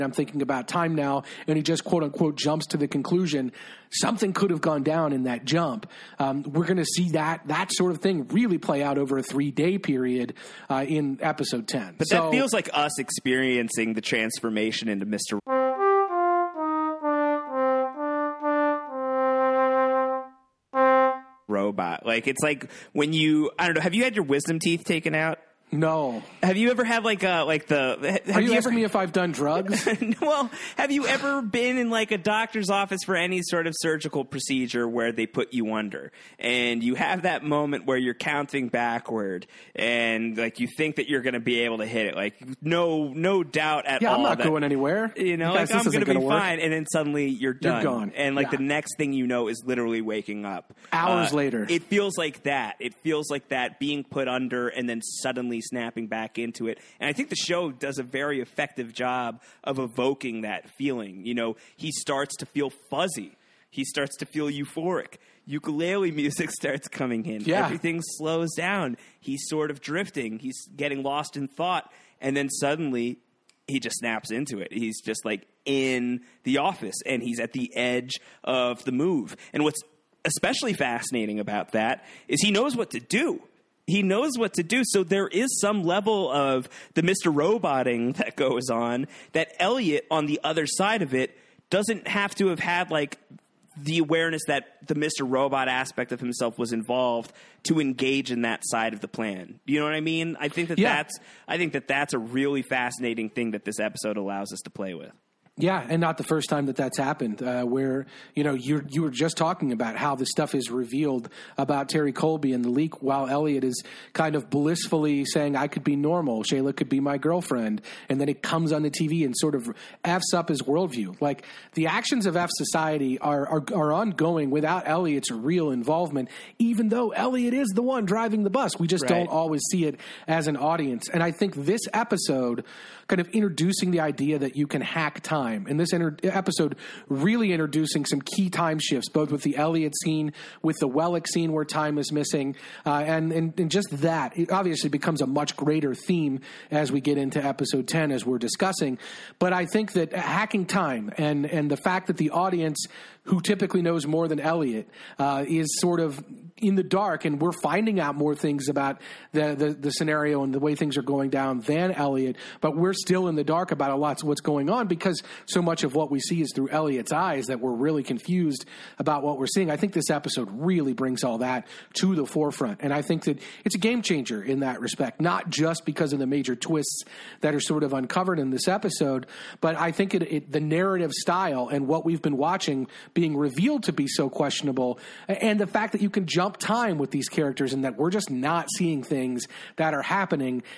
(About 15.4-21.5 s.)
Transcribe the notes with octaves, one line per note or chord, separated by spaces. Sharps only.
C4
G4
F4
D#4
D4
C4
D4
D4
C4
C4